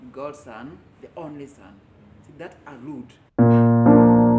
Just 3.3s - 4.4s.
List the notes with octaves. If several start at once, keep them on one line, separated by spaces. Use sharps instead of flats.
A#2
F3 A#3 D4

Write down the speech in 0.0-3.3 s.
God's son, the only son. See, that allude